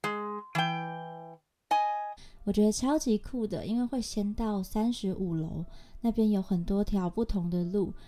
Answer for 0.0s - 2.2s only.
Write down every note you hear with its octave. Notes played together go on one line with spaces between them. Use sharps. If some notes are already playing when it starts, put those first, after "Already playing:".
G#3
E3 G5
D#5 G#5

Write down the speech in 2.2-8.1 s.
我觉得超级酷的，因为会先到三十五楼，那边有很多条不同的路，